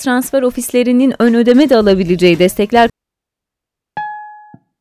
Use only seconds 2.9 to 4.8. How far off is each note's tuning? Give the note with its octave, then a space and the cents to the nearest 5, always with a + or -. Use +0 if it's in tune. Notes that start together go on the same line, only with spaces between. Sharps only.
G#5 +25